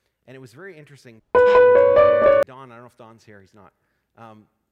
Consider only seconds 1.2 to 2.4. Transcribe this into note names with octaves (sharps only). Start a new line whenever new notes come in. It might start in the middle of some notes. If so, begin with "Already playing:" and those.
B4
B4
C#5
D5
D5
C#5